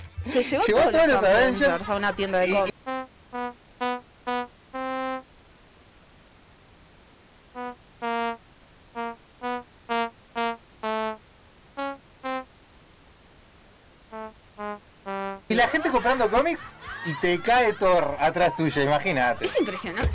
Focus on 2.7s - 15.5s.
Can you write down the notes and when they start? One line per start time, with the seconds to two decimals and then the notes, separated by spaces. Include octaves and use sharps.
2.87 C4
3.33 B3
3.81 B3
4.27 B3
4.74 C4
7.55 B3
8.02 A#3
8.96 A#3
9.43 B3
9.89 A#3
10.36 A#3
10.83 A3
11.77 C#4
12.24 C4
14.12 A3
14.58 G#3
15.06 G3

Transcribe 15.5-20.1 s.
y la gente comprando cómics y te cae Thor atrás tuyo, imagínate. Es impresionante.